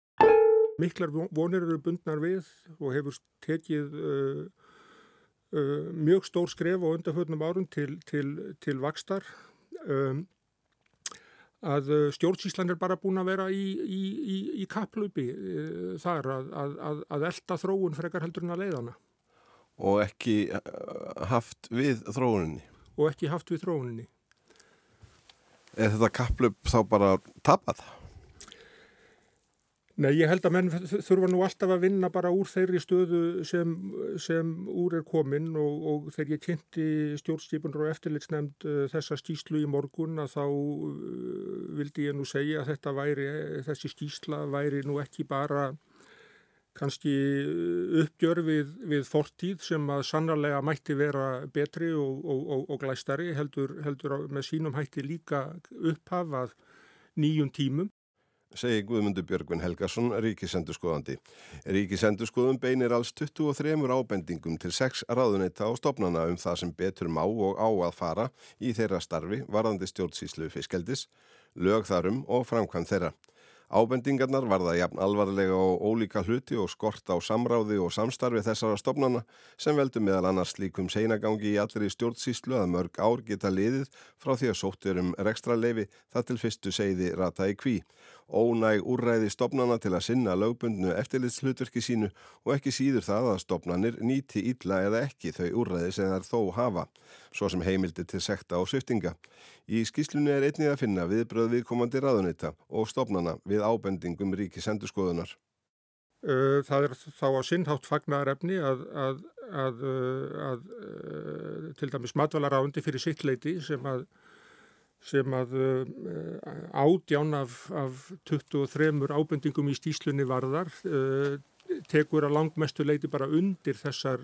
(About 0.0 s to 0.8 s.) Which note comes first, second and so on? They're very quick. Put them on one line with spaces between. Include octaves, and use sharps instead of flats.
A5 A4 A#4 G#5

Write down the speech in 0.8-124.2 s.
miklar vonir eru bundnar við og hefur tekið mjög stór skref á undarföldnum árum til, til, til vakstar um, að uh, stjórnsíslan er bara búin að vera í, í, í, í kaplöpi uh, þar að, að, að elda þróun frekar heldur en að leiðana. Og ekki uh, haft við þróuninni? Og ekki haft við þróuninni. Er þetta kaplup þá bara tapað? Nei, ég held að menn þurfa nú alltaf að vinna bara úr þeirri stöðu sem, sem úr er komin og, og þegar ég kynnti stjórnskipunur og eftirlitsnefnd uh, þessa skýslu í morgun að þá uh, vildi ég nú segja að þetta væri, þessi skýsla væri nú ekki bara kannski uppgjör við, við fortíð sem að sannarlega mætti vera betri og, og, og glæstari heldur, heldur með sínum hætti líka upphafað nýjum tímum segi Guðmundur Björgvin Helgason, ríkisendurskoðandi. Ríkisendurskoðun beinir alls 23 ábendingum til 6 ráðuneyta á stopnana um það sem betur má og á að fara í þeirra starfi varðandi stjórnsíslu fiskeldis, lög þarum og framkvæm þeirra. Ábendingarnar varða jafn alvarlega og ólíka hluti og skort á samráði og samstarfi þessara stopnana sem veldu meðal annars líkum seinagangi í allri stjórnsíslu að mörg ár geta liðið frá því að sóttir um rekstra leifi það til fyrstu segði rata í kví ónæg úrræði stopnana til að sinna lögbundnu eftirlitslutverki sínu og ekki síður það að stopnanir nýti illa eða ekki þau úrræði sem þær þó hafa, svo sem heimildi til sekta og sviftinga. Í skýslunni er einnig að finna viðbröð við komandi raðunita og stopnana við ábendingum ríkisendurskoðunar. Það er þá á sinnhátt fagnarefni að, að, að, að til dæmis matvalarrándi fyrir sitt leiti sem að sem að uh, ádján af, af 23 ábendingum í stíslunni varðar uh, tekur að langmestu leiti bara undir þessar